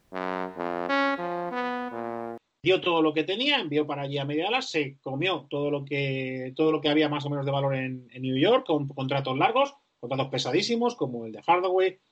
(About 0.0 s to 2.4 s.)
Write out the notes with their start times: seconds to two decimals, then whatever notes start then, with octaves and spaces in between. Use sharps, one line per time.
0.13 F#2
0.56 F2
0.89 C#4
1.18 F3
1.52 B3
1.92 A#2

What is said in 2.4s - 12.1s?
Dio todo lo que tenía, envió para allí a media ala, se comió todo lo que todo lo que había más o menos de valor en, New York, con contratos largos, contratos pesadísimos, como el de Hardaway,